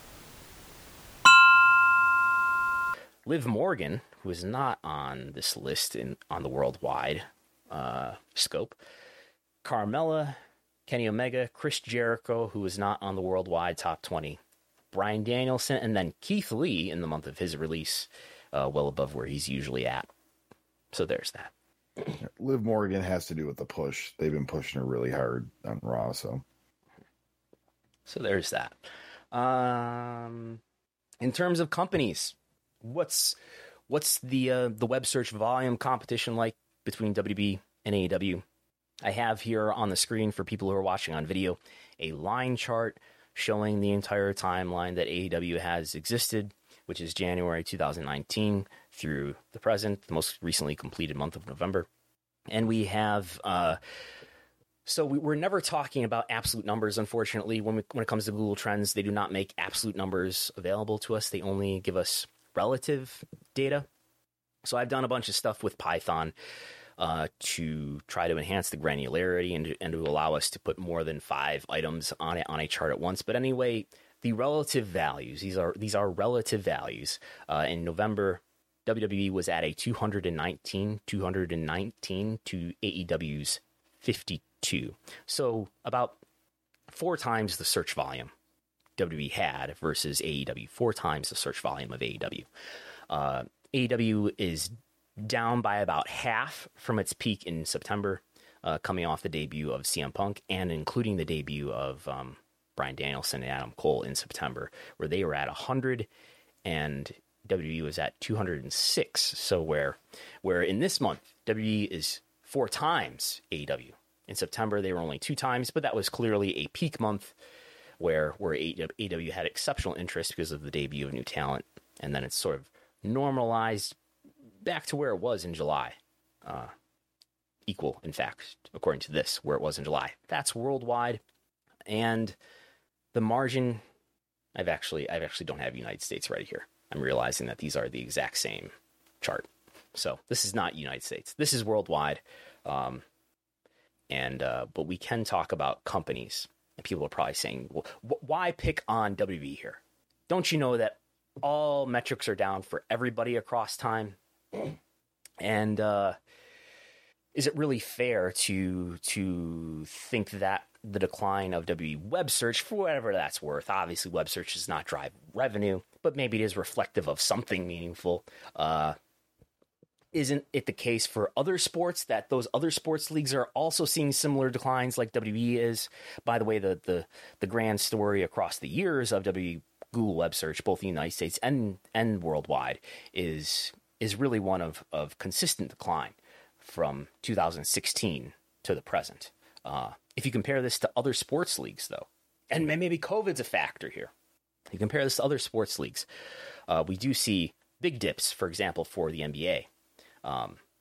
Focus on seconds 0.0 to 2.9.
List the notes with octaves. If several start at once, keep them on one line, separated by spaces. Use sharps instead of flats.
C6 F6 E7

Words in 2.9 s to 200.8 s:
Liv Morgan, who is not on this list in on the worldwide uh, scope. Carmella, Kenny Omega, Chris Jericho, who is not on the worldwide top 20. Bryan Danielson, and then Keith Lee in the month of his release, uh, well above where he's usually at. So there's that. Liv Morgan has to do with the push. They've been pushing her really hard on Raw, so. So there's that. Um, in terms of companies, what's what's the uh, the web search volume competition like between WB and AEW? I have here on the screen for people who are watching on video a line chart showing the entire timeline that AEW has existed, which is January 2019 through the present, the most recently completed month of November. And we have, uh, so we, are never talking about absolute numbers, unfortunately. When, we, when it comes to Google Trends, they do not make absolute numbers available to us. They only give us relative data. So I've done a bunch of stuff with Python uh, to try to enhance the granularity and, and to allow us to put more than five items on it on a chart at once. But anyway, the relative values these are these are relative values. Uh, in November, WWE was at a 219, 219 to AEW's 52. So about four times the search volume WWE had versus AEW, four times the search volume of AEW. Uh, AEW is down by about half from its peak in September, uh, coming off the debut of CM Punk and including the debut of um, Bryan Danielson and Adam Cole in September, where they were at 100 and WWE was at 206. So where where in this month WWE is four times AEW. In September they were only two times, but that was clearly a peak month where where AEW had exceptional interest because of the debut of new talent, and then it's sort of normalized back to where it was in July. Uh, equal, in fact, according to this, where it was in July. That's worldwide, and the margin. I've actually, I've actually don't have United States right here. I'm realizing that these are the exact same chart. So this is not United States. This is worldwide. Um, and uh, but we can talk about companies and people are probably saying, well, wh- why pick on WB here? Don't you know that all metrics are down for everybody across time. And uh, is it really fair to to think that the decline of WE web search, for whatever that's worth, obviously web search does not drive revenue, but maybe it is reflective of something meaningful. Uh, isn't it the case for other sports that those other sports leagues are also seeing similar declines like WE is? By the way, the the the grand story across the years of WE Google web search, both in the United States and and worldwide, is is really one of of consistent decline from 2016 to the present. Uh, if you compare this to other sports leagues, though, and maybe COVID's a factor here, you compare this to other sports leagues, uh, we do see big dips, for example, for the NBA um,